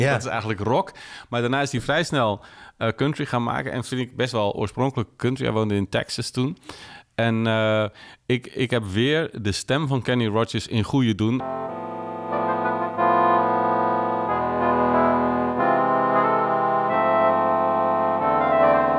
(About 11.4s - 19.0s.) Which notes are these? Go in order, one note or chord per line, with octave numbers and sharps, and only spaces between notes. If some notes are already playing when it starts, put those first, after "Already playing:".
Already playing: F2 C3 A3 C4
A2 F3 B3
D5
C5
B4
F4
A2 F3 B3 F4
E2 B2 G#3 B3 G#4
F4
E4
C3 E3 G#3 C4 F4
G#4
A4
G#2 F3 A3 C4 E5
E2 D3 A3 C4 A4
F5
E5
D5
C5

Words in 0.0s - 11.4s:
Dat is eigenlijk rock. Maar daarna is hij vrij snel eh, country gaan maken. En vind ik best wel oorspronkelijk country. Hij woonde in Texas toen. En eh, ik, ik heb weer de stem van Kenny Rogers in goede doen.